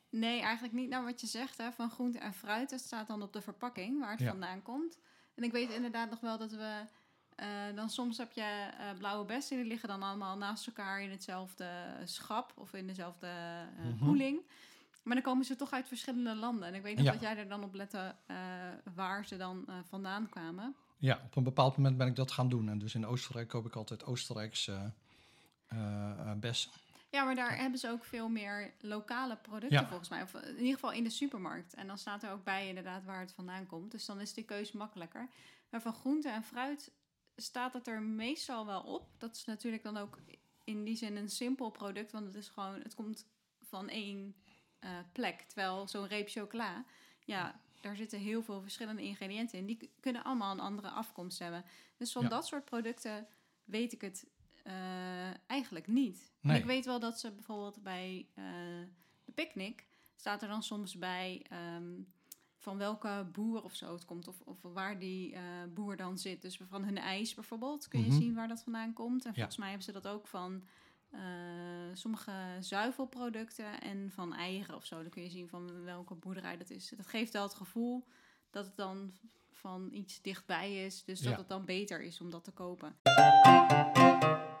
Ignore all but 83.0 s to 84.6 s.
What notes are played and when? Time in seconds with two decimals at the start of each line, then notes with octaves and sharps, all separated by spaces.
83.06 F5
83.18 D3 G5
83.44 F3 C4 F4
83.70 D3
83.95 F3 C4 F4
84.22 D#3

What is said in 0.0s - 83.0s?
Nee, eigenlijk niet naar wat je zegt hè, van groente en fruit. Dat staat dan op de verpakking waar het Ja. vandaan komt. En ik weet inderdaad nog wel dat we... eh, dan soms heb je eh, blauwe bessen, die liggen dan allemaal naast elkaar in hetzelfde schap of in dezelfde eh, Mhm. koeling. Maar dan komen ze toch uit verschillende landen. En ik weet nog Ja. dat jij er dan op lette waar ze dan vandaan kwamen. Ja, op een bepaald moment ben ik dat gaan doen. En dus in Oostenrijk koop ik altijd Oostenrijkse uh, uh, bessen. Ja, maar daar hebben ze ook veel meer lokale producten Ja. volgens mij. Of in ieder geval in de supermarkt. En dan staat er ook bij inderdaad waar het vandaan komt. Dus dan is die keuze makkelijker. Maar van groente en fruit staat het er meestal wel op. Dat is natuurlijk dan ook in die zin een simpel product. Want het is gewoon, het komt van één uh, plek. Terwijl zo'n reep chocola, ja, daar zitten heel veel verschillende ingrediënten in. Die kunnen allemaal een andere afkomst hebben. Dus van Ja. dat soort producten weet ik het uh, eigenlijk niet. En ik weet wel dat ze bijvoorbeeld bij uh, de picknick staat er dan soms bij um, van welke boer of zo het komt, of, of waar die uh, boer dan zit. Dus van hun ijs bijvoorbeeld kun je Mhm. zien waar dat vandaan komt. En Ja. volgens mij hebben ze dat ook van uh, sommige zuivelproducten en van eieren of zo. Dan kun je zien van welke boerderij dat is. Dat geeft wel het gevoel dat het dan van iets dichtbij is. Dus dat Ja. het dan beter is om dat te kopen.